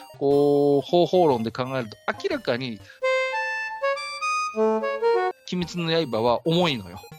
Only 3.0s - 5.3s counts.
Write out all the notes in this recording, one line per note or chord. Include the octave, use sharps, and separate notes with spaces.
C5
A5
C#5
D6
D#6
A3
C#5
A#4
F#4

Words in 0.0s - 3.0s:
こう、方法論で考えると、明らかに、